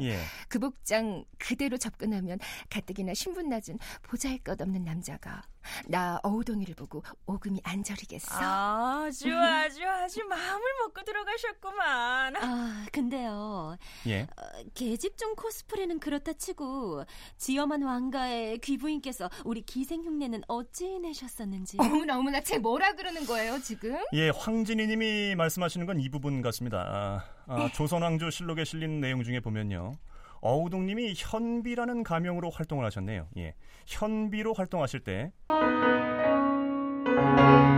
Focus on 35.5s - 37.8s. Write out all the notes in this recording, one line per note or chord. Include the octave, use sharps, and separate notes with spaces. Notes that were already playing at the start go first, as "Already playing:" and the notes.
Already playing: D#4 D#5
B3 B4
B3 B4
D#5
C#4 C#5
B3 B4
C#3 C#4
B3
C#3 C#4
B3 B4